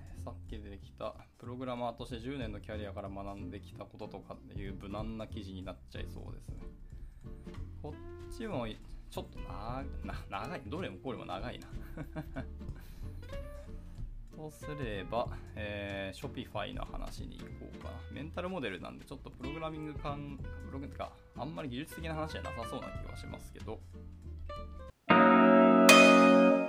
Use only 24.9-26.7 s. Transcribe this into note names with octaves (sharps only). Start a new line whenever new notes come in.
F#3 A#3 C#4 D#4 E5
D#5